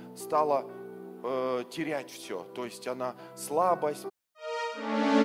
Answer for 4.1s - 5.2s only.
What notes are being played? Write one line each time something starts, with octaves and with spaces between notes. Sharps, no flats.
A#4 D#5
A3 C#4 D4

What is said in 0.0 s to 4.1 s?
стала э, терять все. То есть она слабость,